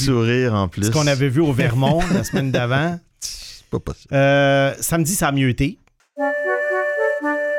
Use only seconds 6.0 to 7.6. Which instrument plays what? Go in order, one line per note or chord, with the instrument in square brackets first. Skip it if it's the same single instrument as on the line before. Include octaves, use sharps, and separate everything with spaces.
[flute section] C#4 D5
F#4 B4
F#4
A4 C#5
D4 D5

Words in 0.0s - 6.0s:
vu, sourire en plus. ce qu'on avait vu au Vermont la semaine d'avant. C'est pas possible. Euh, samedi, ça a mieux été.